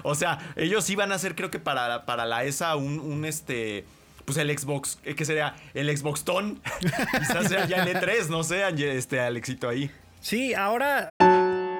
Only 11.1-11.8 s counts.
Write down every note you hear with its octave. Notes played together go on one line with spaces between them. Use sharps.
F#3 A5